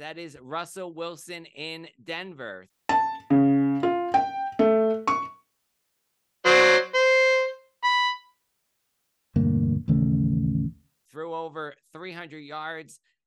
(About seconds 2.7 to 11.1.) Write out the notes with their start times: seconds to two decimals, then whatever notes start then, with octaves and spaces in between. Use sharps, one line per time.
2.89 A5
3.30 C#3
3.83 F4
4.14 G5
4.59 A3
5.07 C#6
6.46 F#3 C5 D5
6.94 C5
7.84 B5
9.36 E1 D2 G2 A#3
9.88 A1 D#2 C#3 A3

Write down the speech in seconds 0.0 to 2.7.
That is Russell Wilson in Denver.